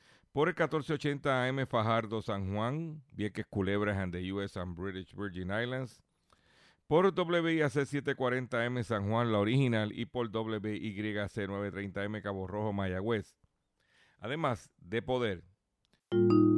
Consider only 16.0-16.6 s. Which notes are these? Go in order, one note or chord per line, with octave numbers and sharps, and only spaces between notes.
A2 G3 A#3 F4
D#4